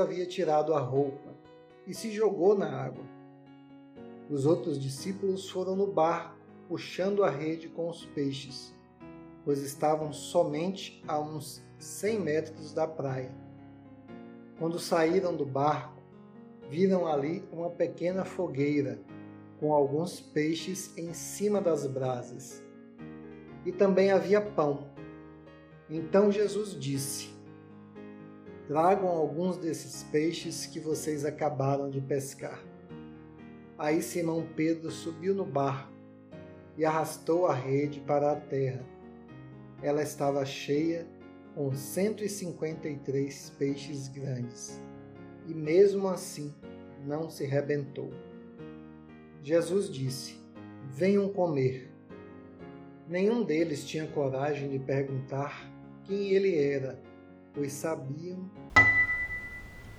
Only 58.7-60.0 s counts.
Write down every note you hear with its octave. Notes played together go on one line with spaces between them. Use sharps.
B6